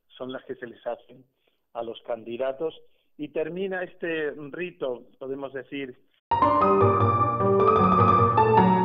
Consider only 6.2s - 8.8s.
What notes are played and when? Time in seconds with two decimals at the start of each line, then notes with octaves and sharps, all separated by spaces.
6.31 A#5
6.42 D4 C6
6.61 G3 D#6
6.81 A#2 D6
7.00 A#2 D6
7.20 D4
7.40 G3
7.59 A3 D6
7.68 D#6
7.76 D6
7.79 F#3 D#6
7.92 D6
7.98 A#2 D#6
8.08 D6
8.18 A#2
8.37 A3 A5
8.57 F#3 A#5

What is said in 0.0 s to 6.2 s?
son las que se les hacen a los candidatos y termina este rito, podemos decir,